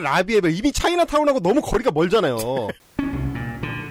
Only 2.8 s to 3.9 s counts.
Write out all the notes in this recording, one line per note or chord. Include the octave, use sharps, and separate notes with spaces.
C#4
C2
A#2
D3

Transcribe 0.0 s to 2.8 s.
라비에벨 이미 차이나타운하고 너무 거리가 멀잖아요.